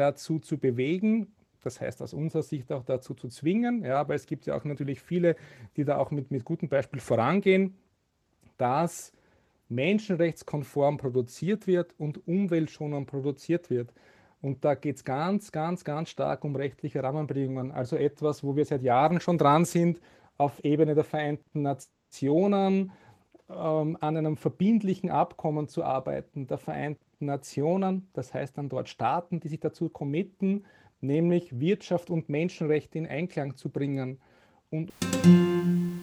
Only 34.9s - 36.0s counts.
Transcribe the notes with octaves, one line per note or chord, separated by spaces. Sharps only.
C4
C4
F3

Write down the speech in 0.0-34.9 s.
dazu zu bewegen, das heißt aus unserer Sicht auch dazu zu zwingen. Ja, aber es gibt ja auch natürlich viele, die da auch mit, mit gutem Beispiel vorangehen, dass menschenrechtskonform produziert wird und umweltschonend produziert wird. Und da geht es ganz, ganz, ganz stark um rechtliche Rahmenbedingungen. Also etwas, wo wir seit Jahren schon dran sind, auf Ebene der Vereinten Nationen ähm, an einem verbindlichen Abkommen zu arbeiten, der Vereinten Nationen, das heißt dann dort Staaten, die sich dazu committen, nämlich Wirtschaft und Menschenrechte in Einklang zu bringen und